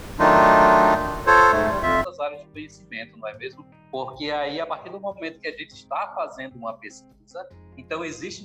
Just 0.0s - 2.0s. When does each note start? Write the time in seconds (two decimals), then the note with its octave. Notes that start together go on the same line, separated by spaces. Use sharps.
0.19 D#3 F#3 A3 D4 D#4 F4
1.27 F4 A4 C5 C#5
1.52 G#2 A3
1.70 G3
1.83 F2 F4 E5